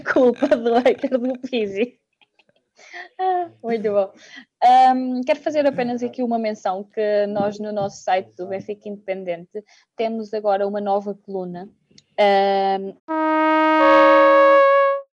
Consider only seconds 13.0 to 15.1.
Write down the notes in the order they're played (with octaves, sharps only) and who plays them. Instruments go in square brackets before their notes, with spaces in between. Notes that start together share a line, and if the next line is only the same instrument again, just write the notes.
[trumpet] D#4
[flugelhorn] C#5